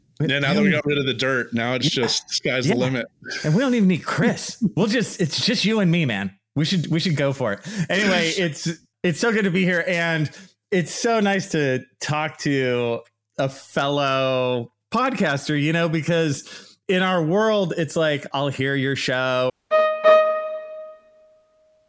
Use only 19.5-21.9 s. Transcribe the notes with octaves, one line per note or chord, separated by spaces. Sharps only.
D#5
D#5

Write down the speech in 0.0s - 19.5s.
Yeah, now that we got rid of the dirt, now it's yeah. just sky's yeah. the limit. And we don't even need Chris. we'll just it's just you and me, man. We should we should go for it. Anyway, it's it's so good to be here. And it's so nice to talk to a fellow podcaster, you know, because in our world, it's like I'll hear your show